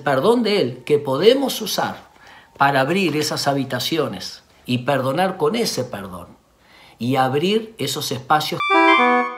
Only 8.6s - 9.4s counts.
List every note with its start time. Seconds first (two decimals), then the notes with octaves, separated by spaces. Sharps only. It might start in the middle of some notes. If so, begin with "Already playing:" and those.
Already playing: D6
8.70 E4 G4
8.87 C6
8.98 B3 C#6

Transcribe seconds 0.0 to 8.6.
perdón de Él que podemos usar para abrir esas habitaciones y perdonar con ese perdón y abrir esos espacios